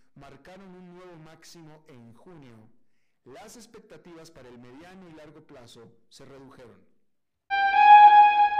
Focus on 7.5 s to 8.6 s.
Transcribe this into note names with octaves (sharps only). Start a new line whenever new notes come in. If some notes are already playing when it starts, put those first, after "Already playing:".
Already playing: G5
G#5
G#5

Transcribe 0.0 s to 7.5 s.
marcaron un nuevo máximo en junio, las expectativas para el mediano y largo plazo se redujeron.